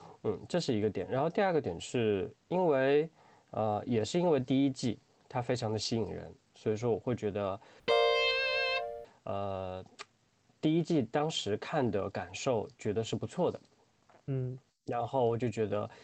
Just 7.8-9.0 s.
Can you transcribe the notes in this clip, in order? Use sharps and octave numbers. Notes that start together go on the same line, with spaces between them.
A#4 C5 D5 F5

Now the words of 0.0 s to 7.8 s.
嗯，这是一个点。然后第二个点是因为呃也是因为第一季它非常的吸引人，所以说我会觉得